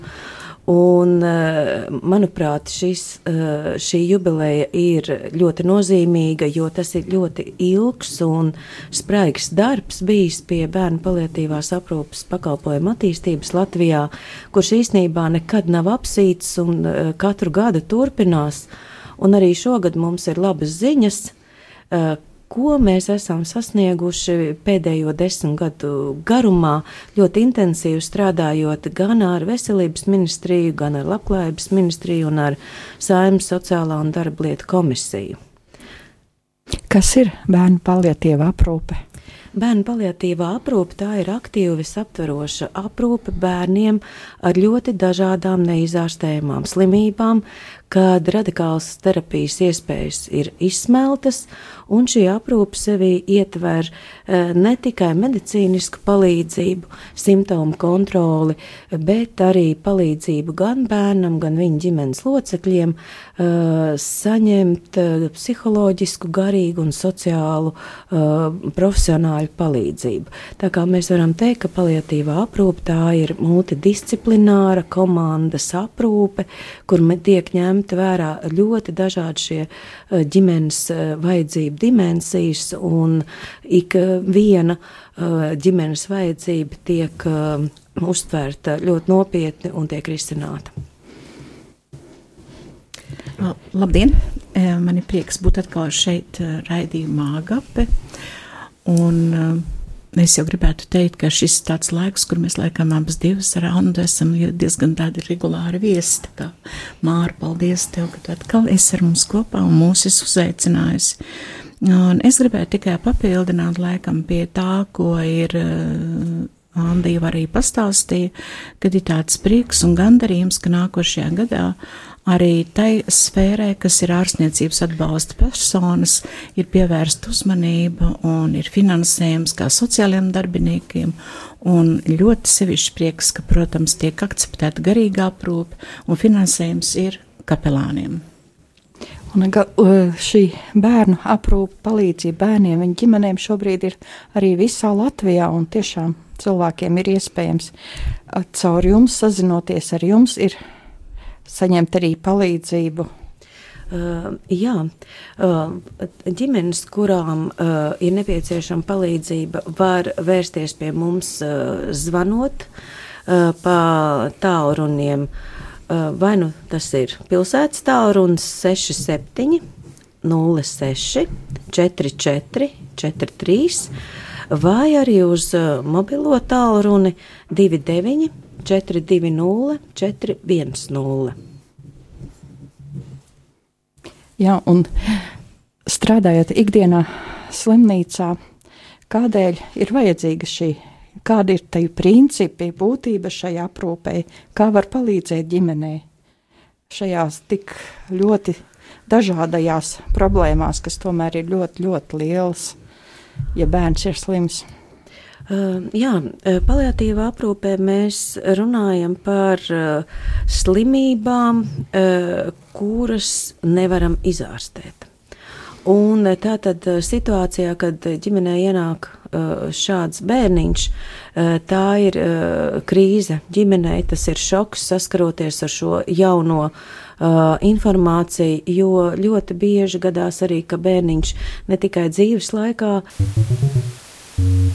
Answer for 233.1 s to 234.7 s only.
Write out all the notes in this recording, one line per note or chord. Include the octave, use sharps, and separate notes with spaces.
G2
A2
B2
C#3
B2
F#2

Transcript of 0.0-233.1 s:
Uh, Un, eh, manuprāt, šis, eh, šī jubileja ir ļoti nozīmīga, jo tas ir ļoti ilgs un spraigs darbs bijis pie bērnu paliatīvās aprūpas pakalpojumu attīstības Latvijā, kurš īsnībā nekad nav apsīts un eh, katru gadu turpinās. Un arī šogad mums ir labas ziņas, ko mēs esam sasnieguši pēdējo desmit gadu garumā, ļoti intensīvi strādājot gan ar veselības ministriju, gan ar labklājības ministriju un ar Saimnes sociālā un darba lietu komisiju. Kas ir bērnu paliatīva aprūpe? Bērnu paliatīvā aprūpe tā ir aktīva, visaptveroša aprūpe bērniem ar ļoti dažādām neizārstējumām slimībām, kad radikālas terapijas iespējas ir izsmeltas, un šī aprūpe sevī ietver uh, ne tikai medicīnisku palīdzību, simptomu kontroli, bet arī palīdzību gan bērnam, gan viņa ģimenes locekļiem uh, saņemt uh, psiholoģisku, garīgu un sociālu profesionāļu palīdzību. Tā kā mēs varam teikt, ka paliatīvā aprūpe tā ir multidisciplināra komandas aprūpe, kur tiek ņemta ņemta vērā ļoti dažādi šie eh, ģimenes eh, vajadzību dimensijas, un ik viena eh, ģimenes vajadzība tiek uztvērta ļoti nopietni un tiek risināta. Labdien! Man ir prieks būt atkal šeit, raidījumā Agape. Un, uh, Es jau gribētu teikt, ka šis ir tāds laiks, kur mēs laikam abas divas ar Andu esam diezgan tādi regulāri viesi. Tā Māra, paldies tev, ka tu atkal esi ar mums kopā un mūs esi uzaicinājusi. Un es gribēju tikai papildināt laikam pie tā, ko ir uh, Andija arī pastāstīja, kad ir tāds prieks un gandarījums, ka nākošajā gadā arī tai sfērai, kas ir ārstniecības atbalsta personas, ir pievērsta uzmanība un ir finansējums kā sociālajiem darbiniekiem. Un ļoti sevišķi prieks, ka, protams, tiek akceptēta garīgā aprūpe un finansējums ir kapelāniem. Un šī bērnu aprūpe, palīdzība bērniem, viņu ģimenēm šobrīd ir arī visā Latvijā, tiešām cilvēkiem ir iespējams caur jums sazinoties ar jums, ir saņemt arī palīdzību? Uh, jā, uh, ģimenes, kurām uh, ir nepieciešama palīdzība, var vērsties pie mums uh, zvanot uh, pa tālruniem. Uh, vai nu tas ir pilsētas tālrunis 67, 06, 44, 43, vai arī uz uh, mobilo tālruni 29. 420, 410. Jā, un strādājot ikdienā slimnīcā, kādēļ ir vajadzīga šī, kādi ir tie principi, būtība šai aprūpei, kā var palīdzēt ģimenei šajās tik ļoti dažādajās problēmās, kas tomēr ir ļoti, ļoti lielas, ja bērns ir slims. Uh, jā, paliatīvā aprūpē mēs runājam par uh, slimībām, uh, kuras nevaram izārstēt. Un tā tad situācijā, kad ģimenē ienāk šāds bērniņš, tā ir krīze ģimenei, tas ir šoks saskaroties ar šo jauno uh, informāciju, jo ļoti bieži gadās arī, ka bērniņš ne tikai dzīves laikā